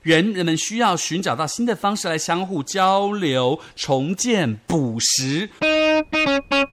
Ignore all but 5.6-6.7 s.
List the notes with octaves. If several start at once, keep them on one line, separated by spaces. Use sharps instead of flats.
D#4
D#4
C#4
C#4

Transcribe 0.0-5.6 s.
人人们需要寻找到新的方式来相互交流、重建、捕食。